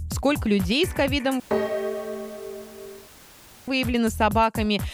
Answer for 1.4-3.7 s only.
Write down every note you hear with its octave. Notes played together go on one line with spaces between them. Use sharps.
A3 G4 C#5 D#5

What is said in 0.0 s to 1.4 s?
Сколько людей с ковидом